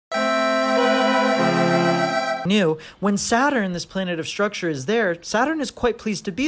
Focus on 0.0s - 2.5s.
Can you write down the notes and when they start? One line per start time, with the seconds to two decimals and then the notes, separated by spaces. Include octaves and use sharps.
0.12 A3 C4 E5 G5
0.77 B4
1.38 C#3 F3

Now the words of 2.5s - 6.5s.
new. When Saturn, this planet of structure, is there, Saturn is quite pleased to be